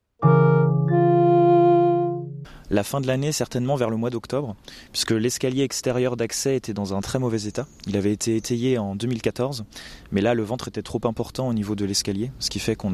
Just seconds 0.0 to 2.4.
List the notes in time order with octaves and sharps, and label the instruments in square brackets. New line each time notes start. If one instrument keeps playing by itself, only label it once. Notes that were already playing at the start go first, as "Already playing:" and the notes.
[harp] C#3 E3 D6 [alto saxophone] A#4
[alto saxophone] F4 [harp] A6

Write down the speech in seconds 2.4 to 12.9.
la fin de l'année, certainement vers le mois d'octobre, puisque l'escalier extérieur d'accès était dans un très mauvais état. Il avait été étayé en 2014, mais là, le ventre était trop important au niveau de l'escalier, ce qui fait qu'on